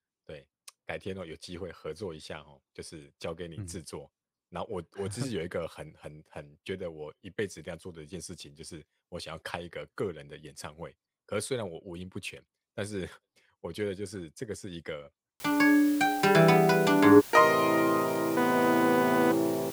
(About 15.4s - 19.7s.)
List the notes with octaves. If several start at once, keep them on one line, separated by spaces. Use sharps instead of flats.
D4
C#5
G5
G3
E3
B3
B4
D4
G#2
A2 C3 E3 A#4 D#5 C6
B3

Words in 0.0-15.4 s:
对。改天哦，有机会合作一下哦，就是交给你制作。嗯、然后我我只是有一个很很很觉得我一辈子一定要做的一件事情，就是我想要开一个个人的演唱会。可是虽然我五音不全，但是我觉得就是这个是一个，